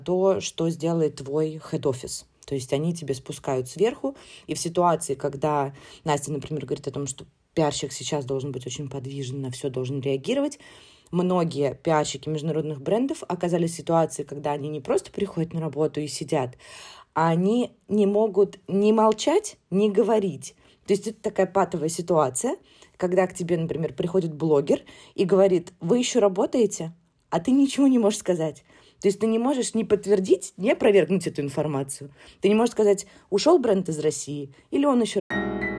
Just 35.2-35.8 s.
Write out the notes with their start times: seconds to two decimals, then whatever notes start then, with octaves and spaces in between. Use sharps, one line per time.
35.30 C2 B2 G#3 A#6
35.62 B6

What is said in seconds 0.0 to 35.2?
то, что сделает твой head-office. То есть они тебе спускают сверху, и в ситуации, когда Настя, например, говорит о том, что пиарщик сейчас должен быть очень подвижен, на все должен реагировать, многие пиарщики международных брендов оказались в ситуации, когда они не просто приходят на работу и сидят, а они не могут ни молчать, ни говорить. То есть это такая патовая ситуация, когда к тебе, например, приходит блогер и говорит, вы еще работаете, а ты ничего не можешь сказать. То есть ты не можешь ни подтвердить, ни опровергнуть эту информацию. Ты не можешь сказать, ушел бренд из России или он еще